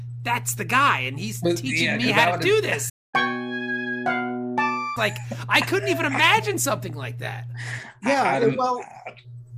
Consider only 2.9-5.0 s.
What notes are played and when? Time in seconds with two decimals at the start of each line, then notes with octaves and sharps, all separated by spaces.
3.15 B2 G5 G#5 C#6
4.06 F5 F#5
4.58 A5 D6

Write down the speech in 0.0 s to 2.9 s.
That's the guy, and he's Well, teaching yeah, me 'cause how to would- do this.